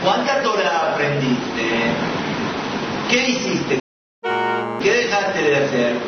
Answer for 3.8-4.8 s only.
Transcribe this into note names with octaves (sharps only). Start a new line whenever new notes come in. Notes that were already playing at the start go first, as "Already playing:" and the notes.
A#2 G#3 F#4 A#4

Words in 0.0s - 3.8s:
¿Cuánta Torah aprendiste? ¿Qué hiciste?